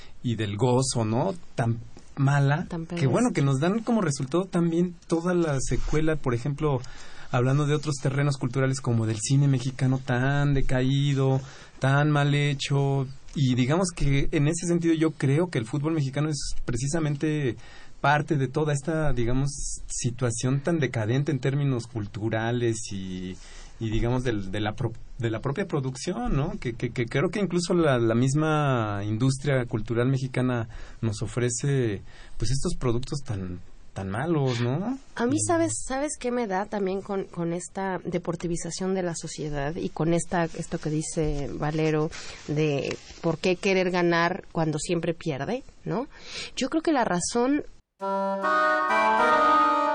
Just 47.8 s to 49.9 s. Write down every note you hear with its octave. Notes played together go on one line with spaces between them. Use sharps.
G3
D#4 F#4
A3 G5 B5
B3 D#4 A#4
D4 D#4